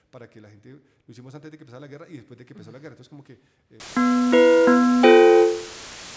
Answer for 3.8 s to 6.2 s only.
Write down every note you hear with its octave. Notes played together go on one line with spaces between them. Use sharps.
B3
E4 B4
B3
F4 A4 C5 G5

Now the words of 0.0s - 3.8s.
para que la gente, lo hicimos antes de que empezara la guerra y después de que empezó la guerra. Entonces, como que,